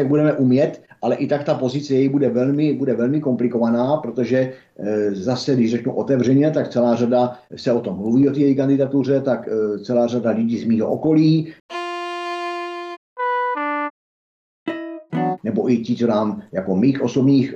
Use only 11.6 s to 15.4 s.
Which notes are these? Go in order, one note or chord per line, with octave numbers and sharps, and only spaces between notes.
F4
B4
D4
E4 D#5
E3 F#3 B3 D4